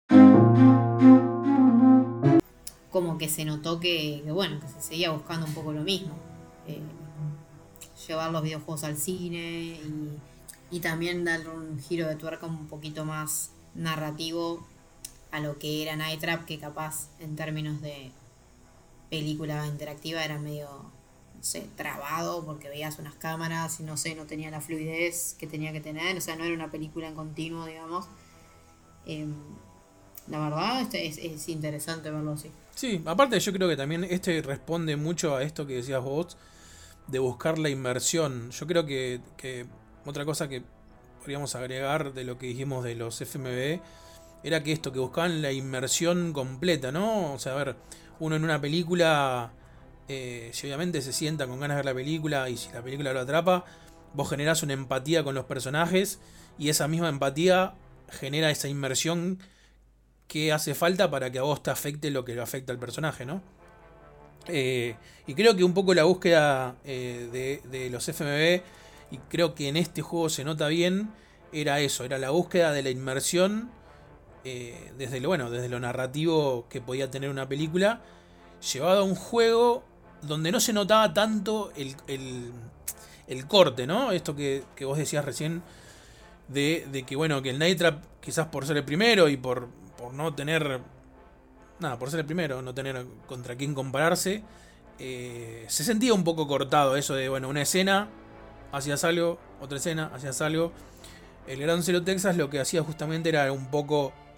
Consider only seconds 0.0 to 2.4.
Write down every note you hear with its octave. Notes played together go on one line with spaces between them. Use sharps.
G#2 C4
A#2
C4
C4
C#4
C4
A#3
C4
C#3 E4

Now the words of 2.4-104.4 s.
como que se notó que, bueno, que se seguía buscando un poco lo mismo. Eh, llevar los videojuegos al cine y, y también darle un giro de tuerca un poquito más narrativo a lo que era Night Trap, que capaz en términos de película interactiva era medio, no sé, trabado porque veías unas cámaras y no sé, no tenía la fluidez que tenía que tener, o sea, no era una película en continuo, digamos. Em, la verdad este es, es, interesante verlo así. Sí, aparte yo creo que también este responde mucho a esto que decías vos, de buscar la inmersión. Yo creo que, que otra cosa que podríamos agregar de lo que dijimos de los FMV era que esto, que buscaban la inmersión completa, ¿no? O sea, a ver, uno en una película, eh, si obviamente se sienta con ganas de ver la película y si la película lo atrapa, vos generás una empatía con los personajes y esa misma empatía genera esa inmersión que hace falta para que a vos te afecte lo que lo afecta al personaje, ¿no? Eh, y creo que un poco la búsqueda eh, de, de los FMV, y creo que en este juego se nota bien, era eso, era la búsqueda de la inmersión eh, desde, lo, bueno, desde lo narrativo que podía tener una película, llevado a un juego donde no se notaba tanto el, el, corte, ¿no? Esto que, vos decías recién, de, de, que, bueno, que el Night Trap, quizás por ser el primero y por, por no tener, nada, por ser el primero, no tener contra quién compararse, eh, se sentía un poco cortado eso de, bueno, una escena, hacías algo, otra escena, hacías algo. El Gran Cero Texas lo que hacía justamente era un poco